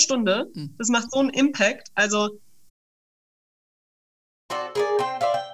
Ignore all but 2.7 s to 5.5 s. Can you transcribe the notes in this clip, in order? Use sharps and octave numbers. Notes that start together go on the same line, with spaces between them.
C4 F#4 A4 D5
G#4 A#4 D5
C4 C5 G5
C5 D5 E5 F5
G5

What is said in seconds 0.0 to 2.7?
Stunde, hm. das macht so einen Impact. Also